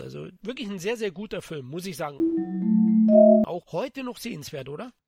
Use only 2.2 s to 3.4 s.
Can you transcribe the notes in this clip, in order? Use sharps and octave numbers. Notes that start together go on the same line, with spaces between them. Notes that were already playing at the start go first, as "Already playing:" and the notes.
Already playing: E4
F#3
A3
A3
D#5
F#4 E5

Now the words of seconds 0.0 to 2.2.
Also wirklich ein sehr, sehr guter Film, muss ich sagen.